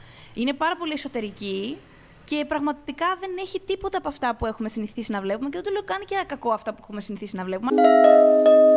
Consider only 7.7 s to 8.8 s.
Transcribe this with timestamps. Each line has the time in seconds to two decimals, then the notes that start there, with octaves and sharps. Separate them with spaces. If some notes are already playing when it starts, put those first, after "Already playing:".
Already playing: C4 D#4 G#4
7.78 F5
7.84 E5
8.04 D#5
8.46 D#5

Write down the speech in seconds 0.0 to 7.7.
Είναι πάρα πολύ εσωτερική. Και πραγματικά δεν έχει τίποτα από αυτά που έχουμε συνηθίσει να βλέπουμε. Και δεν το λέω καν και κακό αυτά που έχουμε συνηθίσει να βλέπουμε.